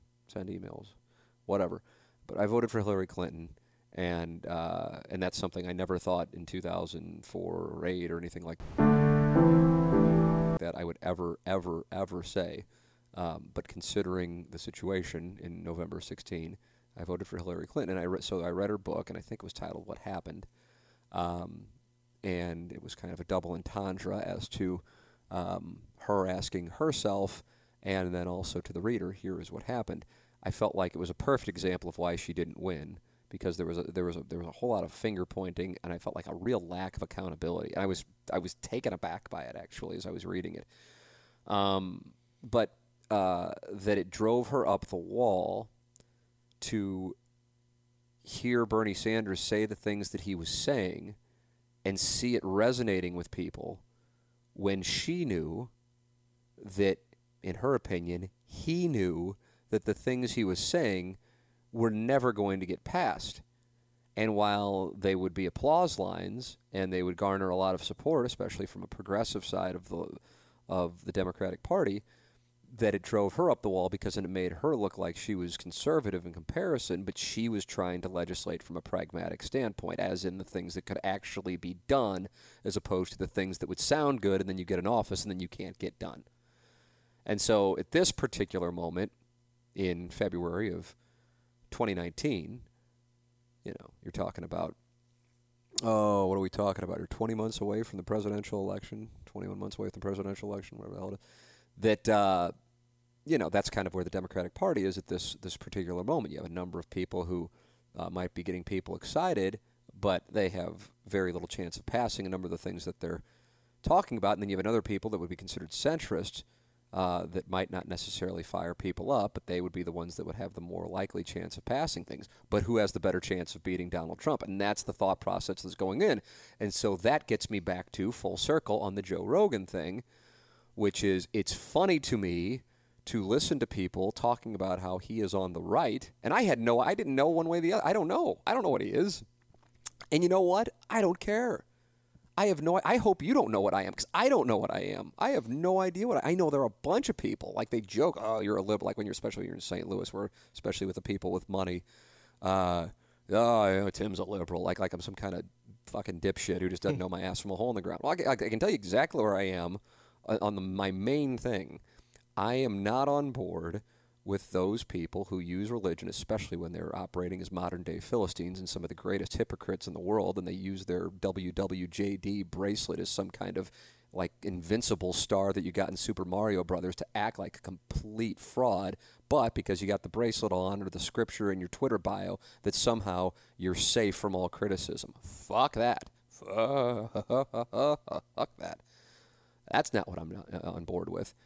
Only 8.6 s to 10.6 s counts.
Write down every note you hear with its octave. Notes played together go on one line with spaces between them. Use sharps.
D3 A3 D4
E3 C4 E4
E3 A3 D4 G4